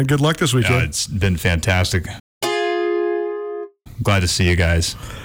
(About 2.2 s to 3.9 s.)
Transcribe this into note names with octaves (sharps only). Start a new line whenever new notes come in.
F4 G#4